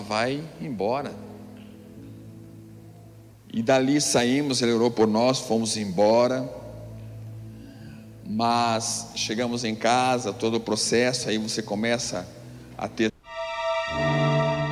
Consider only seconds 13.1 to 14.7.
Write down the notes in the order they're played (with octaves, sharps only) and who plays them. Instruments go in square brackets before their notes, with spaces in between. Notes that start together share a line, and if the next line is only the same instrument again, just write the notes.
[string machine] E5 A#5 D6
[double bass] D#2 D3